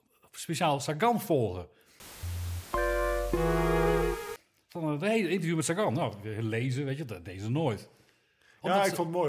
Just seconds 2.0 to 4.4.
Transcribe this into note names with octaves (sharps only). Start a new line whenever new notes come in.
F2
F#1 F4 B4 D5 C6 G6
E3 F4 F#4 G#4 A#4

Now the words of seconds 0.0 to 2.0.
speciaal Sagan volgen.